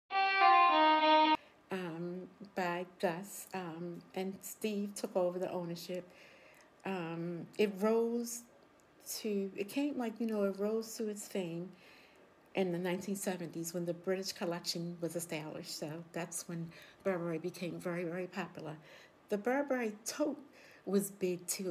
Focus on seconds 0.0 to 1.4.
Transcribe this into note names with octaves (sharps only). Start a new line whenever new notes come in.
G4
F4
D#4
D#4